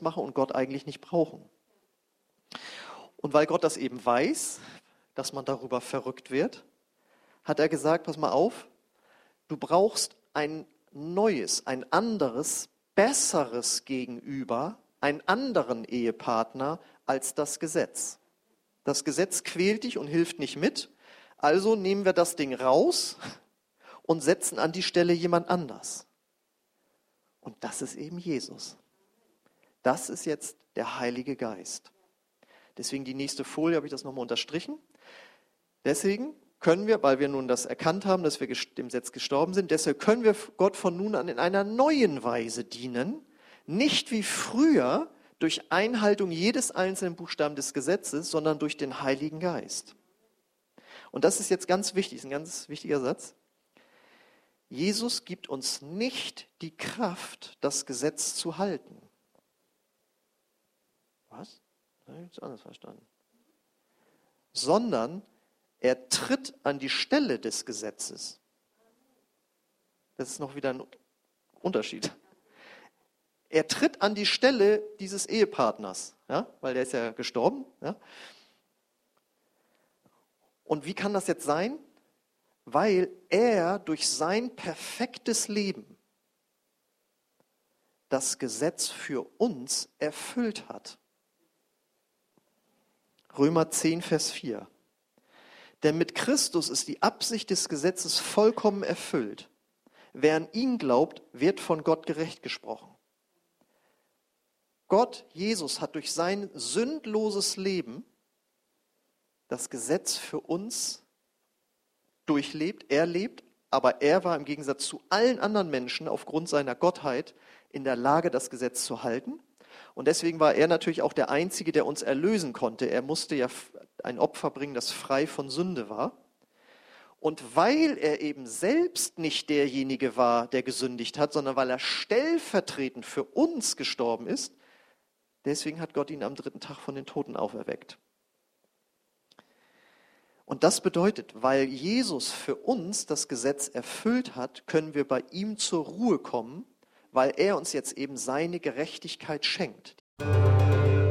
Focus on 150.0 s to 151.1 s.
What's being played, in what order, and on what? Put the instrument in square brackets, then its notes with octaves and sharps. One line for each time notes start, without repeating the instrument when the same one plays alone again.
[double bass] G2 [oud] D3
[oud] C3
C3
D3
C3
D3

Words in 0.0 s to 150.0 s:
machen und Gott eigentlich nicht brauchen. Und weil Gott das eben weiß, dass man darüber verrückt wird, hat er gesagt, pass mal auf, du brauchst ein neues, ein anderes, besseres Gegenüber, einen anderen Ehepartner als das Gesetz. Das Gesetz quält dich und hilft nicht mit, also nehmen wir das Ding raus und setzen an die Stelle jemand anders. Und das ist eben Jesus. Das ist jetzt der Heilige Geist. Deswegen die nächste Folie habe ich das nochmal unterstrichen. Deswegen können wir, weil wir nun das erkannt haben, dass wir dem Gesetz gestorben sind, deshalb können wir Gott von nun an in einer neuen Weise dienen, nicht wie früher durch Einhaltung jedes einzelnen Buchstaben des Gesetzes, sondern durch den Heiligen Geist. Und das ist jetzt ganz wichtig, ist ein ganz wichtiger Satz. Jesus gibt uns nicht die Kraft, das Gesetz zu halten. Was? Das habe ich jetzt anders verstanden. Sondern er tritt an die Stelle des Gesetzes. Das ist noch wieder ein Unterschied. Er tritt an die Stelle dieses Ehepartners, ja, weil der ist ja gestorben. Ja. Und wie kann das jetzt sein? Weil er durch sein perfektes Leben das Gesetz für uns erfüllt hat. Römer 10, Vers 4. Denn mit Christus ist die Absicht des Gesetzes vollkommen erfüllt. Wer an ihn glaubt, wird von Gott gerecht gesprochen. Gott, Jesus, hat durch sein sündloses Leben das Gesetz für uns durchlebt, er lebt, aber er war im Gegensatz zu allen anderen Menschen aufgrund seiner Gottheit in der Lage, das Gesetz zu halten. Und deswegen war er natürlich auch der Einzige, der uns erlösen konnte. Er musste ja ein Opfer bringen, das frei von Sünde war. Und weil er eben selbst nicht derjenige war, der gesündigt hat, sondern weil er stellvertretend für uns gestorben ist, deswegen hat Gott ihn am dritten Tag von den Toten auferweckt. Und das bedeutet, weil Jesus für uns das Gesetz erfüllt hat, können wir bei ihm zur Ruhe kommen, weil er uns jetzt eben seine Gerechtigkeit schenkt.